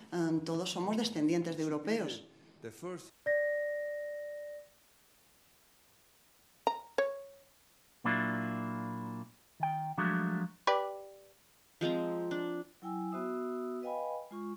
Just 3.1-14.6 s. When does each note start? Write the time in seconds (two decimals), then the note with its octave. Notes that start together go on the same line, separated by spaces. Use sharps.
3.26 D5 A#6
6.67 A#5
6.98 C#5
8.04 A#2 F#3 A#3 D4 E4 F4
9.60 D#3 G5
9.98 F3 F#3 G#3 A3 D4 F#4
10.67 G4 B4 D5
11.81 F3 G#3 C4 A#5
12.31 D4
12.82 F#3 E4 G5 G#5 E6
13.12 B3 F#4 C5 E5 D#6 E6
13.82 B4 D#5 F5 G5 G#5 B5
14.31 G#3 F4 C#6